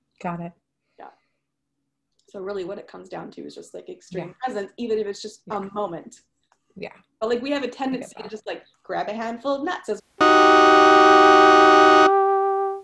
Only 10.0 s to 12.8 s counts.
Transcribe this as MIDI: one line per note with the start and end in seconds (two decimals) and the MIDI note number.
10.21 12.06 63
10.21 12.06 66
10.21 12.79 67